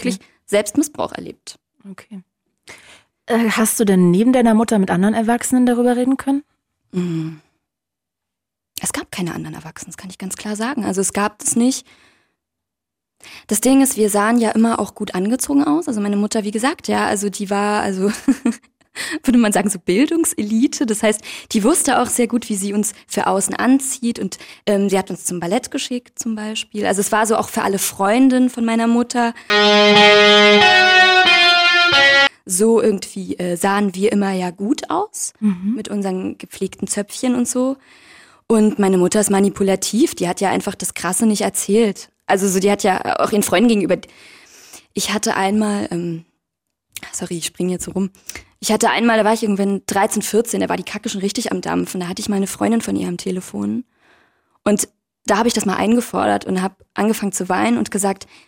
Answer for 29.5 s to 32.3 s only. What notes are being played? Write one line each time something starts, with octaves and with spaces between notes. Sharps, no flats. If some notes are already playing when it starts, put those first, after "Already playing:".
Already playing: G#3
G#3
F#4
F4
C#4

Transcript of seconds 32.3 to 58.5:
so irgendwie äh, sahen wir immer ja gut aus mit unseren gepflegten Zöpfchen und so. Und meine Mutter ist manipulativ. Die hat ja einfach das Krasse nicht erzählt. Also so, die hat ja auch ihren Freunden gegenüber. Ich hatte einmal, ähm, sorry, ich springe jetzt so rum. Ich hatte einmal, da war ich irgendwann 13, 14, da war die Kacke schon richtig am Dampfen. Da hatte ich meine Freundin von ihr am Telefon. Und da habe ich das mal eingefordert und habe angefangen zu weinen und gesagt,